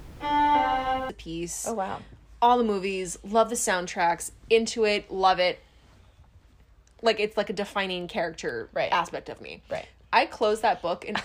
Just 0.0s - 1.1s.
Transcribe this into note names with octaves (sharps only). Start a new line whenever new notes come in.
D4
C4